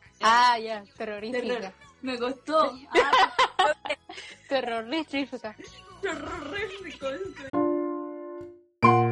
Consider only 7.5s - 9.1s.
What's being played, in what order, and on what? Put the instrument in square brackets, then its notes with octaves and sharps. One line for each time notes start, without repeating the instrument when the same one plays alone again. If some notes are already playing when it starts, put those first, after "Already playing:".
[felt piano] D4 F4
[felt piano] A#2 [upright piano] F#5 C6 D7